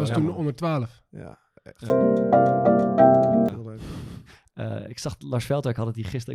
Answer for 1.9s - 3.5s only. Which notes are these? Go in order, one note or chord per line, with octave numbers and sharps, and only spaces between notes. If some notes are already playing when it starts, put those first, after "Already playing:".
Already playing: C3 G3 A#4 C5 E5
G3 A#3
C3 D5 F5
G3 A#3 D5 F5
C3 E5 G5
G3 A#3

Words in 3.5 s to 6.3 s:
heel leuk. Eh, ik zag Lars Veldwijk had het hier gisteren.